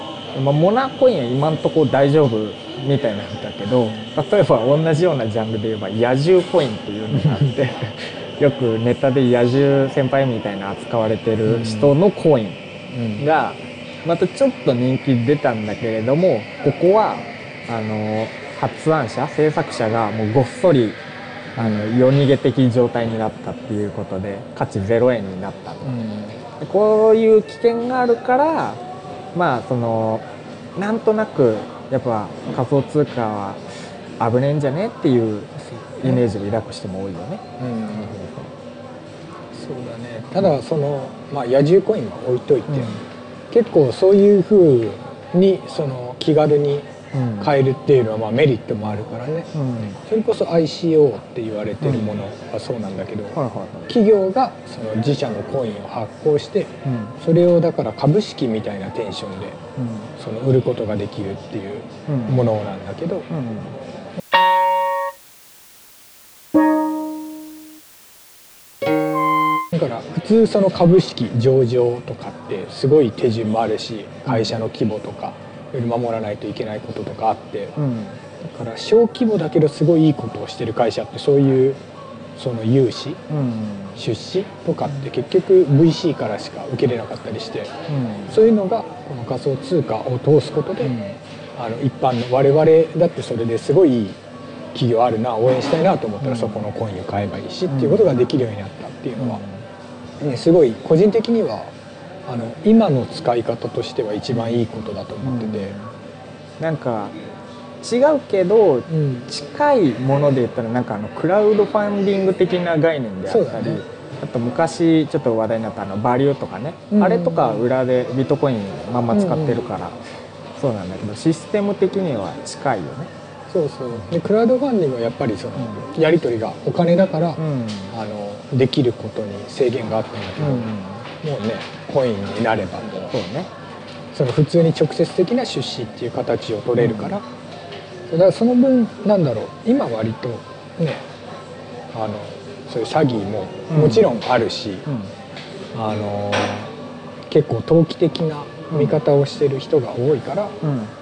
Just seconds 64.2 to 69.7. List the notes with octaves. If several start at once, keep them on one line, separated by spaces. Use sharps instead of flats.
C#5 A#5
D#4 C#5 D#5
D#3 C#5
C6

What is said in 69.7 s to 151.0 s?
だから普通その株式上場とかってすごい手順もあるし会社の規模とかいろいろ守らないといけないこととかあってうんだから小規模だけどすごいいいことをしてる会社ってそういうその融資うん。出資とかって結局 VC からしか受けれなかったりしてうん。そういうのがこの仮想通貨を通すことで、あの一般の我々だってそれですごいいい企業あるな応援したいなと思ったらそこのコインを買えばいいしっていうことができるようになったっていうのは、ね、すごい個人的にはあの今の使い方としては一番いいことだと思ってて。なんか違うけどうん。近いもので言ったらなんかあのクラウドファンディング的な概念であったり、ね。あと昔ちょっと話題になったあのバリューとかね、うん。あれとか裏でビットコインまんま使ってるから、そうなんだけどシステム的には近いよね。そうそう。でクラウドファンディングはやっぱりそのやり取りがお金だから、うん。あのできることに制限があったんだけど、うん。もうねコインになればもうそうね。その普通に直接的な出資っていう形を取れるから、だからその分なんだろう今割とねあのそういう詐欺もうん。もちろんあるし、うん。あの結構投機的な見方をしてる人が多いから、うん。